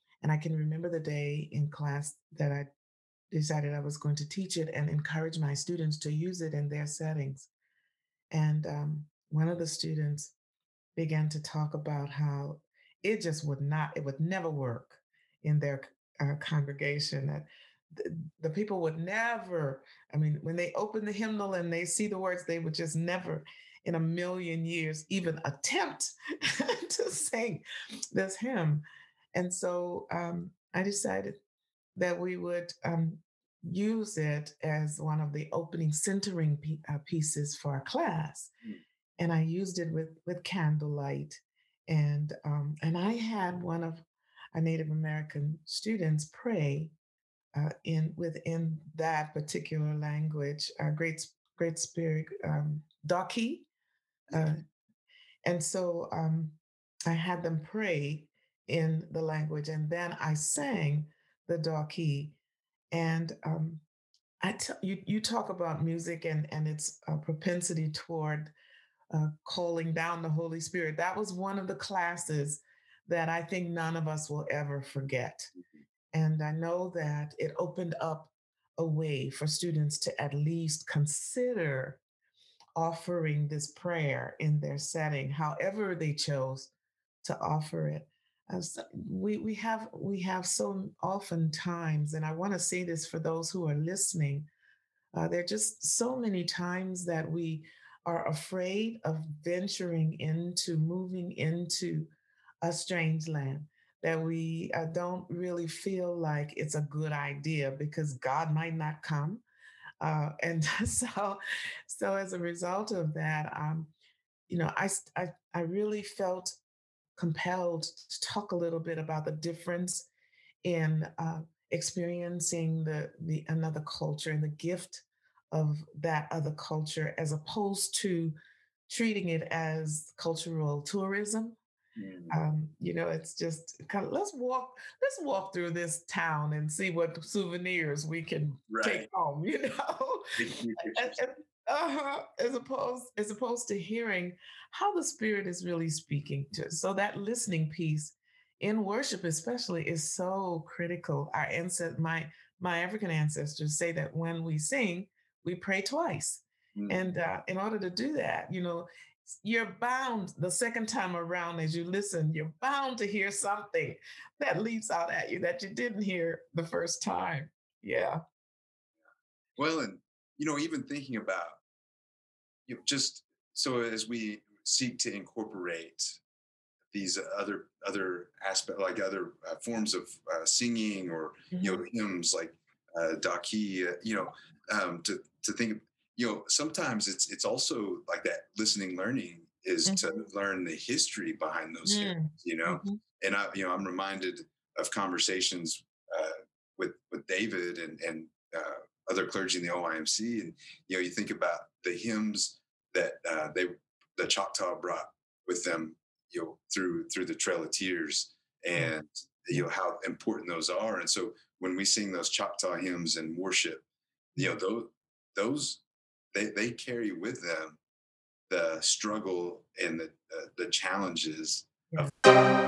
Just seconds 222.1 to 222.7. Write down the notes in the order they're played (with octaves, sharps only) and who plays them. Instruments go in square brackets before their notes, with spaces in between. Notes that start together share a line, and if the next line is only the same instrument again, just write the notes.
[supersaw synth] C3 G3 C4 D#5 G5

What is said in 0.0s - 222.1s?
And I can remember the day in class that I decided I was going to teach it and encourage my students to use it in their settings. And um, one of the students began to talk about how it just would not, it would never work in their uh, congregation. That the, the people would never, I mean, when they open the hymnal and they see the words, they would just never in a million years even attempt to sing this hymn. And so um, I decided that we would um, use it as one of the opening centering uh, pieces for our class. Mm. And I used it with, with candlelight. And, um, and I had one of our Native American students pray uh, in within that particular language, uh, Great Great Spirit um, Daki, uh, and so um, I had them pray in the language, and then I sang the Daki. And um, I tell you, you talk about music and and its uh, propensity toward uh, calling down the Holy Spirit. That was one of the classes that I think none of us will ever forget. Mm-hmm. And I know that it opened up a way for students to at least consider offering this prayer in their setting, however they chose to offer it. As we we have we have so often times, and I want to say this for those who are listening, uh, there are just so many times that we are afraid of venturing into moving into a strange land that we uh, don't really feel like it's a good idea because God might not come. Uh, and so, so as a result of that, um, you know, I, I, I really felt compelled to talk a little bit about the difference in uh, experiencing the the another culture and the gift of that other culture, as opposed to treating it as cultural tourism Mm. Um, you know, it's just kind of let's walk, let's walk through this town and see what souvenirs we can right. take home, you know. uh-huh, as opposed as opposed to hearing how the spirit is really speaking to us. So that listening piece in worship especially is so critical. Our ancestors, my my African ancestors say that when we sing, we pray twice. Mm. And uh, in order to do that, you know, you're bound the second time around as you listen, you're bound to hear something that leaps out at you that you didn't hear the first time. Yeah. Well, and you know, even thinking about you know, just so as we seek to incorporate these other other aspect like other uh, forms of uh, singing or mm-hmm. you know mm-hmm. hymns like uh, daki, uh, you know, um, to to think you know sometimes it's it's also like that listening learning is mm-hmm. to learn the history behind those mm. you know? Mm-hmm. and i you know i'm reminded of conversations uh, with with david and and uh, other clergy in the OIMC and you know you think about the hymns that uh, they the choctaw brought with them you know through through the trail of tears. And you know how important those are and so when we sing those choctaw hymns and worship you know those those they, they carry with them the struggle and the, uh, the challenges yes.